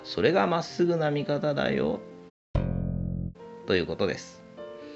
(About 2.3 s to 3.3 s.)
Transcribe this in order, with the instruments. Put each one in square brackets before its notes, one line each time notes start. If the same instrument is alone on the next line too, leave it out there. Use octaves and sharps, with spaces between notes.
[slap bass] F1 G#2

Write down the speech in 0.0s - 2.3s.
それがまっすぐな見方だよ